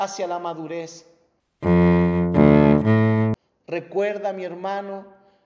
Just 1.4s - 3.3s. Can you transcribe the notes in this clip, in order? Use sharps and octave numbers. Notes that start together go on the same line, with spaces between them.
F2
D2
A2